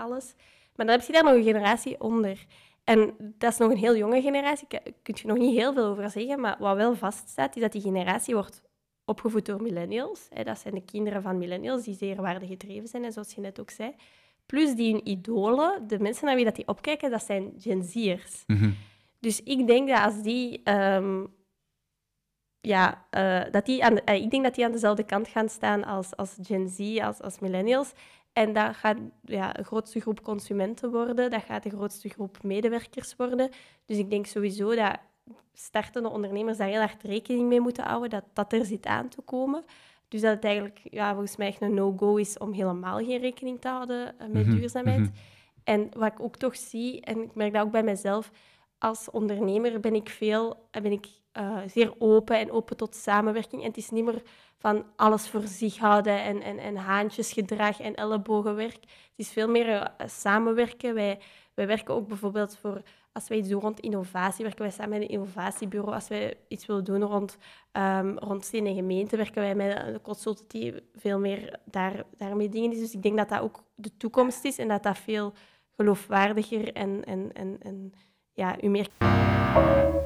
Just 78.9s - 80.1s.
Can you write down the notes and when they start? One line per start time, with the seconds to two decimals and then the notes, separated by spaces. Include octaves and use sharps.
79.01 C2 G2 A#2
79.55 D#2 D#4 E4 C#5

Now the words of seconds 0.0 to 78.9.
alles. Maar dan heb je daar nog een generatie onder. En dat is nog een heel jonge generatie, daar kun je nog niet heel veel over zeggen, maar wat wel vaststaat, is dat die generatie wordt opgevoed door millennials. Hè. Dat zijn de kinderen van millennials die zeer waardegedreven zijn, en zoals je net ook zei. Plus die hun idolen, de mensen naar wie dat die opkijken, dat zijn Gen Z'ers. Mm Dus ik denk dat als die... Um, ja, uh, dat die aan uh, ik denk dat die aan dezelfde kant gaan staan als, als Gen Z, als, als millennials. En dat gaat ja, de grootste groep consumenten worden, dat gaat de grootste groep medewerkers worden. Dus ik denk sowieso dat startende ondernemers daar heel hard rekening mee moeten houden, dat dat er zit aan te komen. Dus dat het eigenlijk ja, volgens mij echt een no-go is om helemaal geen rekening te houden eh, met mhm, duurzaamheid. Mhm. En wat ik ook toch zie, en ik merk dat ook bij mezelf, als ondernemer ben ik veel, ben ik uh, zeer open en open tot samenwerking. En het is niet meer van alles voor zich houden en, en, en haantjesgedrag en ellebogenwerk. Het is veel meer uh, samenwerken. Wij, wij werken ook bijvoorbeeld voor, als wij iets doen rond innovatie, werken wij samen met een innovatiebureau. Als wij iets willen doen rond, um, rond steden en gemeente, werken wij met een consultant die veel meer daar, daarmee dingen is. Dus ik denk dat dat ook de toekomst is en dat dat veel geloofwaardiger en, en, en, en ja, u meer